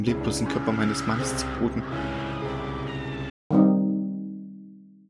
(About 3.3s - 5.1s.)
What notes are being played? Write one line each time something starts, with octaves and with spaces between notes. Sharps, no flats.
D#3 G3 C4 D#4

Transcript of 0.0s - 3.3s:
leblosen Körper meines Mannes zu Boden.